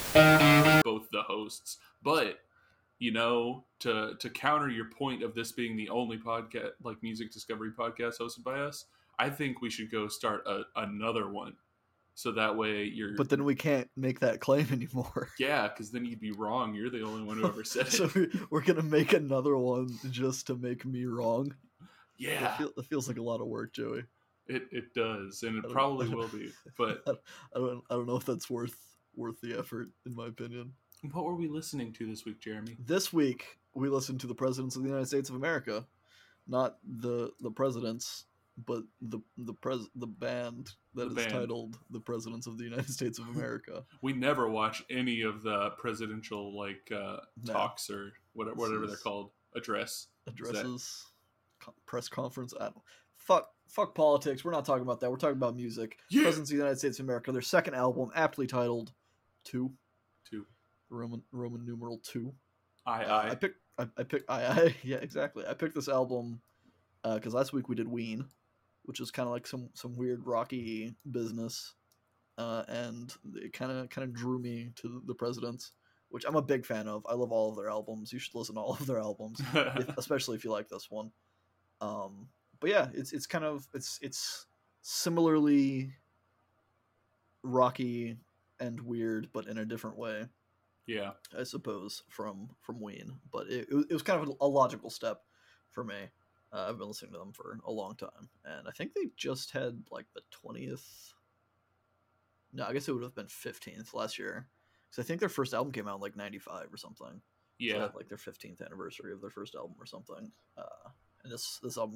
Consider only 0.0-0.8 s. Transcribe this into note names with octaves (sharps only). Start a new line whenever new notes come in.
D#3 D#5
D3
D#3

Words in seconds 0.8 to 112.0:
both the hosts. But you know, to to counter your point of this being the only podcast like music discovery podcast hosted by us, I think we should go start a, another one. So that way you're But then we can't make that claim anymore. yeah, because then you'd be wrong. You're the only one who ever said it. so we- we're gonna make another one just to make me wrong. yeah, it, feel, that feels like a lot of work, Joey. it, it does, and it probably will be. But I don't I don't know if that's worth worth the effort, in my opinion. what were we listening to this week, Jeremy? This week we listened to the presidents of the United States of America, not the the presidents, but the the pres the band that The is band. titled "The Presidents of the United States of America." We never watch any of the presidential like uh, No. talks or whatever, whatever they're called, address. Addresses, co- press conference. I don't, fuck fuck politics. We're not talking about that. We're talking about music. Yeah. Presidents of the United States of America. Their second album, aptly titled "Two," Two. Roman Roman numeral two. I Uh, I I picked. I, I picked. I, I yeah, exactly. I picked this album because last week we did Ween, which is kind of like some some weird rocky business, uh, and it kind of kind of drew me to the Presidents, which I'm a big fan of. I love all of their albums. You should listen to all of their albums, if, especially if you like this one. Um, but yeah, it's it's kind of it's it's similarly rocky and weird, but in a different way. yeah. I suppose, from from Ween, but it, it was- it was kind of a logical step for me. Uh, I've been listening to them for a long time, and I think they just had like the twentieth. No, I guess it would have been fifteenth last year, because I think their first album came out in like ninety five or something. So Yeah. had, like their fifteenth anniversary of their first album or something. Uh, and this this album